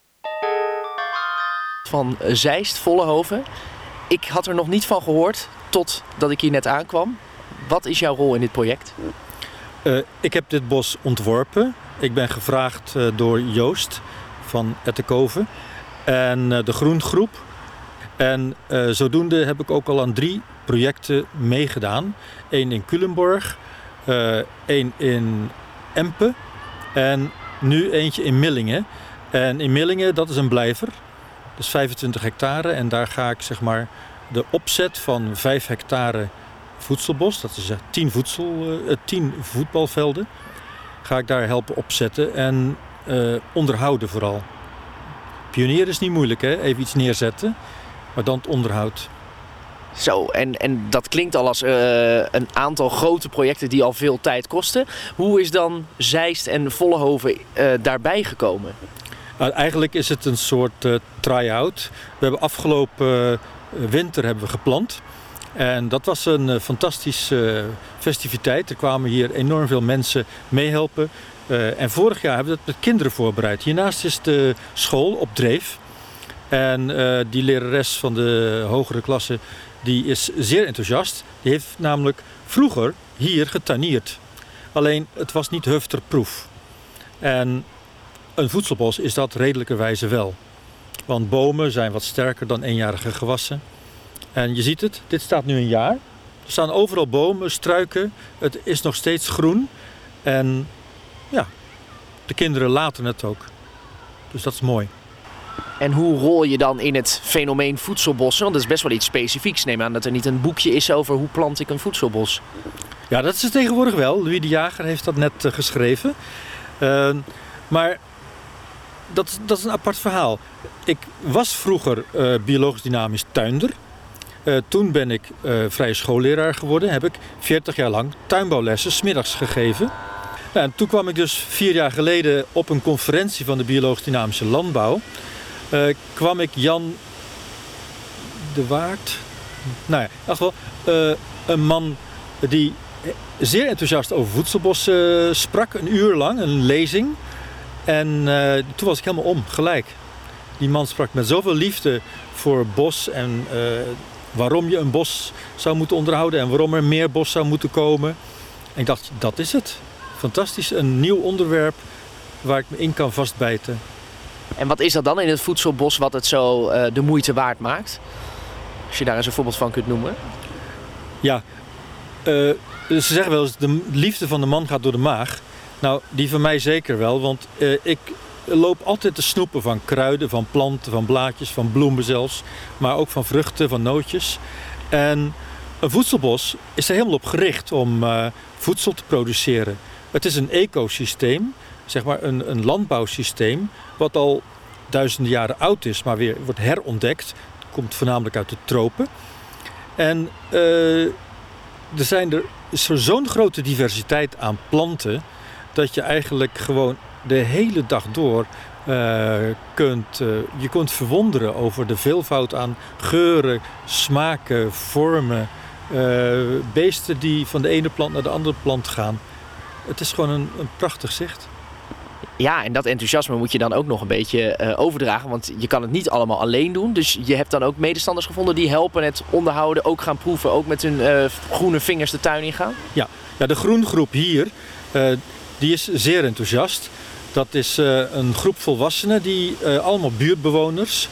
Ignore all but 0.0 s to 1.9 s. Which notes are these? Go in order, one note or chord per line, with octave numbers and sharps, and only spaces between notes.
D#5 A5
G#4 A4 D#5 F#5 A5 G#6
D6
F5 C#6 G6 A6
C6 C#6 D#6 F6
D#6 G6 A6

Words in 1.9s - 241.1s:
van Zeist, Vollenhoven. Ik had er nog niet van gehoord totdat ik hier net aankwam. Wat is jouw rol in dit project? Uh, ik heb dit bos ontworpen. Ik ben gevraagd uh, door Joost van Ettenkoven en uh, de Groengroep. En zodoende heb ik ook al aan drie projecten meegedaan. Eén in Culemborg, één in Empen en nu eentje in Millingen. En in Millingen, dat is een blijver. Dat is 25 hectare en daar ga ik zeg maar de opzet van 5 hectare voedselbos, dat is 10, voedsel, 10 voetbalvelden, ga ik daar helpen opzetten en onderhouden vooral. Pionier is niet moeilijk, hè? even iets neerzetten, maar dan het onderhoud. Zo, en, en dat klinkt al als uh, een aantal grote projecten die al veel tijd kosten. Hoe is dan Zeist en Vollehoven uh, daarbij gekomen? Nou, eigenlijk is het een soort uh, try-out. We hebben afgelopen winter hebben we geplant. En dat was een uh, fantastische uh, festiviteit. Er kwamen hier enorm veel mensen meehelpen. Uh, en vorig jaar hebben we dat met kinderen voorbereid. Hiernaast is de school op Dreef. En die lerares van de hogere klasse die is zeer enthousiast. Die heeft namelijk vroeger hier getannierd. Alleen het was niet hufterproef. En een voedselbos is dat redelijkerwijze wel. Want bomen zijn wat sterker dan eenjarige gewassen. En je ziet het, dit staat nu een jaar. Er staan overal bomen, struiken. Het is nog steeds groen. En ja, de kinderen laten het ook. Dus dat is mooi. En hoe rol je dan in het fenomeen voedselbossen? Want dat is best wel iets specifieks. Neem aan dat er niet een boekje is over hoe plant ik een voedselbos. Ja, dat is er tegenwoordig wel. Louis de Jager heeft dat net uh, geschreven. Uh, maar dat, dat is een apart verhaal. Ik was vroeger uh, biologisch dynamisch tuinder. Uh, toen ben ik uh, vrije schoolleraar geworden. Heb ik 40 jaar lang tuinbouwlessen smiddags gegeven. Ja, en toen kwam ik dus vier jaar geleden op een conferentie van de biologisch dynamische landbouw. Uh, kwam ik Jan de Waard. Nou ja, geval een man die zeer enthousiast over voedselbos sprak. Een uur lang, een lezing. En toen was ik helemaal om, gelijk. Die man sprak met zoveel liefde voor bos en waarom je een bos zou moeten onderhouden en waarom er meer bos zou moeten komen. En ik dacht, dat is het. Fantastisch, een nieuw onderwerp waar ik me in kan vastbijten. En wat is dat dan in het voedselbos wat het zo uh, de moeite waard maakt? Als je daar eens een voorbeeld van kunt noemen. Ja, uh, ze zeggen wel eens, de liefde van de man gaat door de maag. Nou, die van mij zeker wel, want uh, ik loop altijd te snoepen van kruiden, van planten, van blaadjes, van bloemen zelfs. Maar ook van vruchten, van nootjes. En een voedselbos is er helemaal op gericht om uh, voedsel te produceren. Het is een ecosysteem, zeg maar een, een landbouwsysteem, wat al duizenden jaren oud is, maar weer wordt herontdekt. Het komt voornamelijk uit de tropen. En uh, er, zijn er zo'n grote diversiteit aan planten dat je eigenlijk gewoon de hele dag door uh, kunt, uh, je kunt verwonderen over de veelvoud aan geuren, smaken, vormen. Uh, beesten die van de ene plant naar de andere plant gaan. het is gewoon een, een prachtig zicht. Ja, en dat enthousiasme moet je dan ook nog een beetje uh, overdragen. Want je kan het niet allemaal alleen doen. Dus je hebt dan ook medestanders gevonden die helpen het onderhouden. Ook gaan proeven. Ook met hun uh, groene vingers de tuin ingaan. Ja, ja de groengroep hier, uh, die is zeer enthousiast. Dat is een groep volwassenen, die allemaal buurtbewoners.